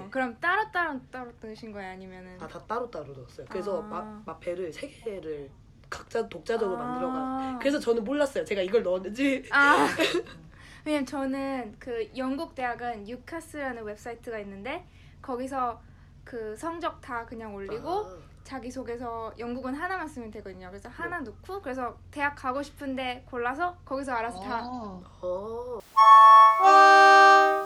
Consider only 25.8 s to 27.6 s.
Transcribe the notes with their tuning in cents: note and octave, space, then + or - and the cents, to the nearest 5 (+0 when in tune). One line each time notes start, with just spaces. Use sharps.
E5 +0 A5 +0 C#6 +0
D#4 +0 G4 +0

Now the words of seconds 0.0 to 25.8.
네. 그럼 따로 따로 따로 넣으신 거예요, 아니면은? 아 다 따로 따로 넣었어요. 그래서 아. 마, 마페를 세 개를 각자 독자적으로 아. 만들어가. 그래서 저는 몰랐어요. 제가 이걸 넣었는지. 아 왜냐면 저는 그 영국 대학은 유카스라는 웹사이트가 있는데 거기서 그 성적 다 그냥 올리고 아, 자기 소개서 영국은 하나만 쓰면 되거든요. 그래서 하나 네. 넣고 그래서 대학 가고 싶은데 골라서 거기서 알아서 다 아, 어.